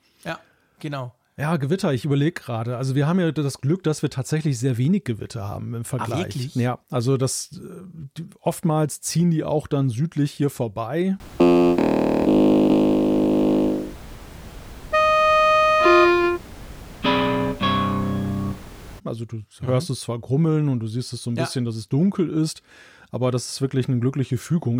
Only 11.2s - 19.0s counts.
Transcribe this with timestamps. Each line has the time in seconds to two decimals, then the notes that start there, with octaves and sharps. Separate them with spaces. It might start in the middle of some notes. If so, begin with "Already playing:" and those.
11.39 F2
11.77 D#1
12.26 G#1
12.69 G#1
14.93 D#5
15.81 F4
17.04 B1 C4 G#4 D5 B5
17.61 G2 C3 C#5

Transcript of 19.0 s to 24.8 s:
Also du hörst es zwar grummeln und du siehst es so ein Mhm. Ja. bisschen, dass es dunkel ist, aber das ist wirklich eine glückliche Fügung.